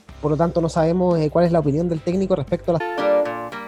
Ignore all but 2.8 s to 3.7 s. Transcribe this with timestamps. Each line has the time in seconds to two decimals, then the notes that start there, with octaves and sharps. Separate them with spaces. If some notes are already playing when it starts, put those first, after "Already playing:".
Already playing: F4 A4
2.98 G3 A#3 D4
3.25 A#2
3.52 G3 A#3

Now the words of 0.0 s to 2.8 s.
Por lo tanto, no sabemos eh, cuál es la opinión del técnico respecto a la